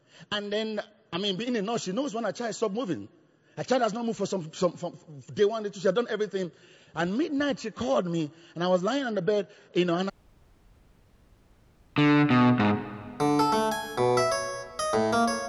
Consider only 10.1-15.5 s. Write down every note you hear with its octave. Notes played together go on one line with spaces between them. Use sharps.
D3
B2
G#2
D3
A4
A3
G#5
B2
E5
C#5
D#5
A2
A#3
C#5